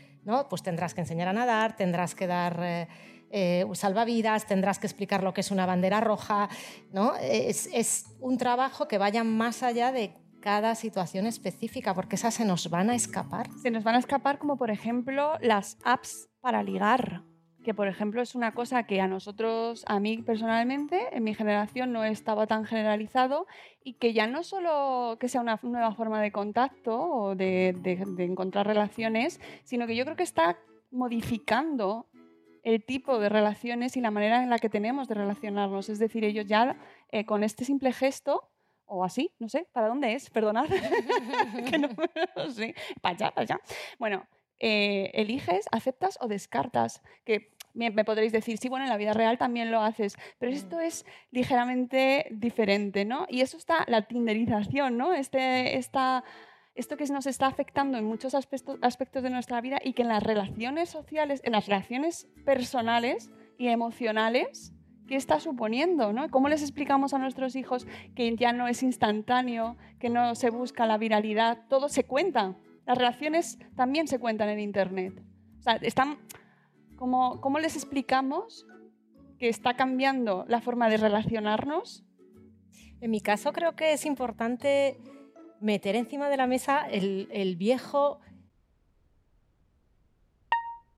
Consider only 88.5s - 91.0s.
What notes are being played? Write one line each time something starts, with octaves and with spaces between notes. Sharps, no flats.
A#5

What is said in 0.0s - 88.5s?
¿no? Pues tendrás que enseñar a nadar, tendrás que dar eh, eh, salvavidas, tendrás que explicar lo que es una bandera roja, ¿no? Es, es un trabajo que vaya más allá de cada situación específica, porque esas se nos van a escapar. Se nos van a escapar como por ejemplo las apps para ligar, que por ejemplo es una cosa que a nosotros, a mí personalmente, en mi generación no estaba tan generalizado y que ya no solo que sea una nueva forma de contacto o de, encontrar relaciones, sino que yo creo que está modificando el tipo de relaciones y la manera en la que tenemos de relacionarnos. Es decir, ellos ya eh, con este simple gesto o así, no sé, ¿para dónde es? Perdonad, que no, no sé, para allá, para allá. Bueno, eh, eliges, aceptas o descartas, que me, me podréis decir, sí, bueno, en la vida real también lo haces, pero esto es ligeramente diferente, ¿no? Y eso está, la tinderización, ¿no? Este, esta, esto que nos está afectando en muchos aspectos, aspectos de nuestra vida y que en las relaciones sociales, en las relaciones personales y emocionales, ¿Qué está suponiendo? ¿no? ¿Cómo les explicamos a nuestros hijos que ya no es instantáneo, que no se busca la viralidad? Todo se cuenta. Las relaciones también se cuentan en Internet. O sea, están, ¿cómo, ¿Cómo les explicamos que está cambiando la forma de relacionarnos? En mi caso creo que es importante meter encima de la mesa el viejo,